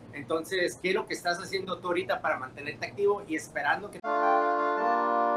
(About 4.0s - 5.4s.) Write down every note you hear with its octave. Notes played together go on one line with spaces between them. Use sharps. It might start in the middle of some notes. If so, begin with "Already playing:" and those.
A3 D4 F4 F5
G5
F5
F5
G3 A#3 D4 F4 A5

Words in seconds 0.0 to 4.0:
Entonces, ¿qué es lo que estás haciendo tú ahorita para mantenerte activo y esperando que